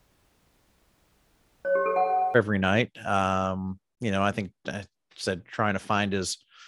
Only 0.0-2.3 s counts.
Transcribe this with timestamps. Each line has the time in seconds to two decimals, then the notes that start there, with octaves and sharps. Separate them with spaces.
1.65 C#5
1.75 G4
1.86 A4
1.96 F#5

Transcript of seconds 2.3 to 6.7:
every night. Um you know i think i said trying to find his